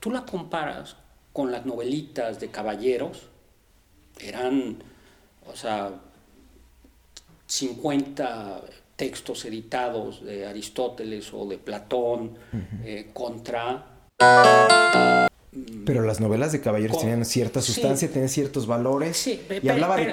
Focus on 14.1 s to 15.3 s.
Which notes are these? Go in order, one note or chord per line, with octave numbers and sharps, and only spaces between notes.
B2 B4
D5
A3 C#5
F4 F5
B1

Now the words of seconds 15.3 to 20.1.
Mm, pero las novelas de caballeros tenían cierta sustancia, tenían ciertos valores y hablaba de